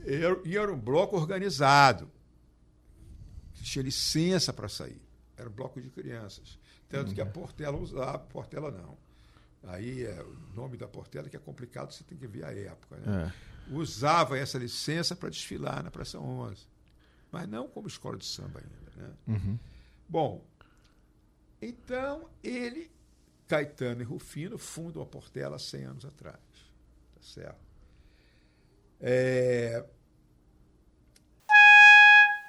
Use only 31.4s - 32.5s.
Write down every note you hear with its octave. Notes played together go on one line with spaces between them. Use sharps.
G#5